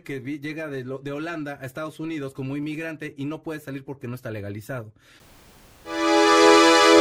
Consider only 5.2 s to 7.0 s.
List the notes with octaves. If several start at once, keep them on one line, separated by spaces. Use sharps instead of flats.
E4 G#4 B4 D5 G#5 D6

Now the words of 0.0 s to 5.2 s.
que llega de, de, Holanda a Estados Unidos como inmigrante y no puede salir porque no está legalizado.